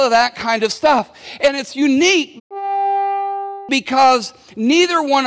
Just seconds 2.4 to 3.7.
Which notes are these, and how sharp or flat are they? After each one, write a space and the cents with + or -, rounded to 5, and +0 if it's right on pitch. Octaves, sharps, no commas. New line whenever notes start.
G4 +20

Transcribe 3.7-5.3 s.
because neither one